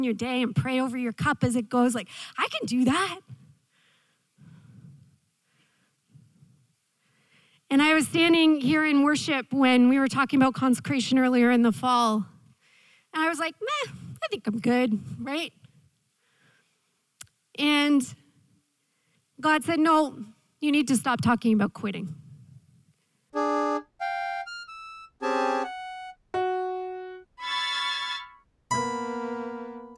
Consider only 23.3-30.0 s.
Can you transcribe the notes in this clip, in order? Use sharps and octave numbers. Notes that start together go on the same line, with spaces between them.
D4 G#4
F5 G5
F6
E6
C4 C#4 G4 G#4 G#5 A5
F#5
F#4
B5 C#6 E6 F6 G#6 A6
A#3 B3 B5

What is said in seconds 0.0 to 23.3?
your day and pray over your cup as it goes. Like, I can do that. And I was standing here in worship when we were talking about consecration earlier in the fall. And I was like, meh, I think I'm good, right? And God said, no, you need to stop talking about quitting.